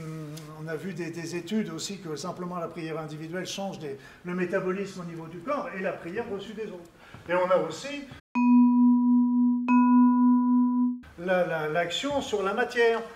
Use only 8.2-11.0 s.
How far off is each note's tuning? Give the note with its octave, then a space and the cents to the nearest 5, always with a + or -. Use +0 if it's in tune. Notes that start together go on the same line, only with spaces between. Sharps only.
B3 -15
B3 +0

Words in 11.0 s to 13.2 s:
l'action sur la matière.